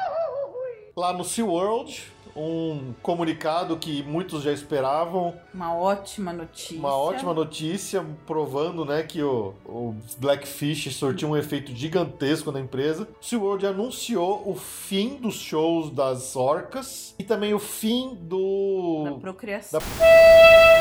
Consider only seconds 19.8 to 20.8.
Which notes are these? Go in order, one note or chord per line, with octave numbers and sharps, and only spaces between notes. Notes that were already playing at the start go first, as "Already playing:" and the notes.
E5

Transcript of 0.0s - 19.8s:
Lá no SeaWorld, um comunicado que muitos já esperavam, Uma ótima notícia. uma ótima notícia provando né, que o, o Blackfish surtiu um efeito gigantesco na empresa. SeaWorld anunciou o fim dos shows das orcas e também o fim do Da procriação.